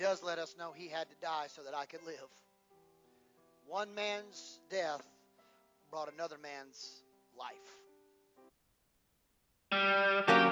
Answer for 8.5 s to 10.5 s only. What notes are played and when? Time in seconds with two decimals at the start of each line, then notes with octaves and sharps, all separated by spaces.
9.72 G3
10.28 F#3 A#3 C#4 G4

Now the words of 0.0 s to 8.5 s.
does let us know he had to die so that I could live. One man's death brought another man's life.